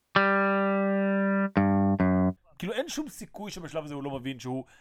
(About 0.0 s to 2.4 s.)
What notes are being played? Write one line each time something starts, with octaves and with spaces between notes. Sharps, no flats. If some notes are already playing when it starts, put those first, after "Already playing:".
G3
G2
F#2